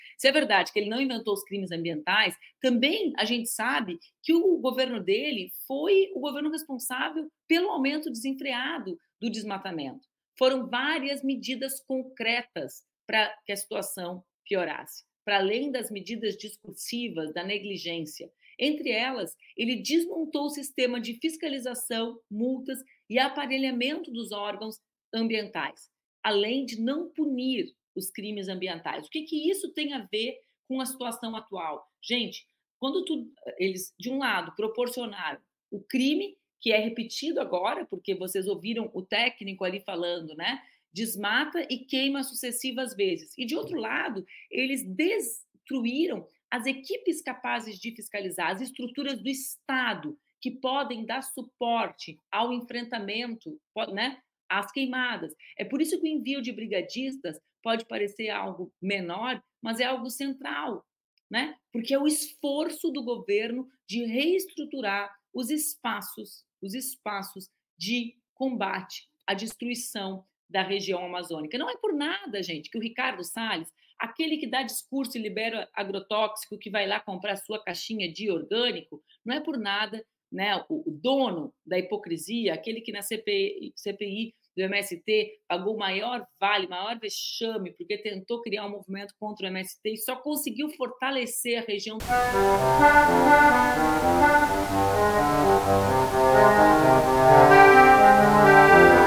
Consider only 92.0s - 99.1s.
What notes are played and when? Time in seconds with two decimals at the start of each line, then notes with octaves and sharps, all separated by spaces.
92.08 B3
92.32 G3
92.56 C3
92.79 D4
93.03 F2
93.26 D4
93.50 B3
93.74 D#3
93.97 F2
94.20 D4
94.44 G2
94.67 G2
94.91 G#3
95.15 D3
95.37 G2
95.62 G2
95.84 C3
96.08 C3
96.31 G#3
96.56 D#3
96.80 C3
97.03 C3
97.26 D3
97.50 G4
97.73 C4
97.97 G#3
98.20 D3
98.44 G4
98.67 F2
98.90 B3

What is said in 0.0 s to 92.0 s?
Se é verdade que ele não inventou os crimes ambientais, também a gente sabe que o governo dele foi o governo responsável pelo aumento desenfreado do desmatamento. Foram várias medidas concretas para que a situação piorasse. Para além das medidas discursivas, da negligência. Entre elas, ele desmontou o sistema de fiscalização, multas e aparelhamento dos órgãos ambientais, além de não punir os crimes ambientais. O que, que isso tem a ver com a situação atual? Gente, quando tu, eles, de um lado, proporcionaram o crime, que é repetido agora, porque vocês ouviram o técnico ali falando, né? Desmata e queima sucessivas vezes. E de outro lado, eles destruíram as equipes capazes de fiscalizar, as estruturas do Estado que podem dar suporte ao enfrentamento, né, às queimadas. É por isso que o envio de brigadistas pode parecer algo menor, mas é algo central, né? Porque é o esforço do governo de reestruturar os espaços, os espaços de combate à destruição da região amazônica. Não é por nada, gente, que o Ricardo Salles, aquele que dá discurso e libera agrotóxico, que vai lá comprar sua caixinha de orgânico, não é por nada, né, o, o dono da hipocrisia, aquele que na CPI, CPI do MST pagou maior vale, maior vexame, porque tentou criar um movimento contra o MST e só conseguiu fortalecer a região